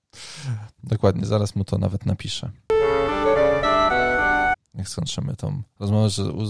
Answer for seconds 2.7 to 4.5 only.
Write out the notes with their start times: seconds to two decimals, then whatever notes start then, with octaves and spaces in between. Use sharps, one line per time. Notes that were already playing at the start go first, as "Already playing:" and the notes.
Already playing: A4
2.81 C#3
3.08 G3 D4
3.25 C#5
3.35 C#3 D5
3.63 G3 D4 E5
3.91 B2 F#5
4.17 G3 D4